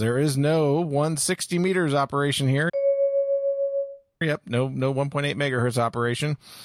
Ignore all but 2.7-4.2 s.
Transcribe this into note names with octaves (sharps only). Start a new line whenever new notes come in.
C#5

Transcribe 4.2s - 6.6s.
Yep. No, no 1.8 megahertz operation.